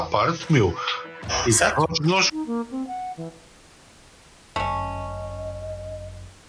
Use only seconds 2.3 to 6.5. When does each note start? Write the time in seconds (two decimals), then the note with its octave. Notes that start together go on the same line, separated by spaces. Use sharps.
2.31 D#4
2.47 A#3
2.71 C4
2.87 F#5
3.17 E3
4.56 G1 F#2 A3 C#4 D#5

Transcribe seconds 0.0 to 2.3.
parte, meu. Exato. Nós, nós